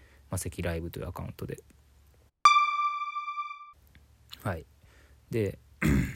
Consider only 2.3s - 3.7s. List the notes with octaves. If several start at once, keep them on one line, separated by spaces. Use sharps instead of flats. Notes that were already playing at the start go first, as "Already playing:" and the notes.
D6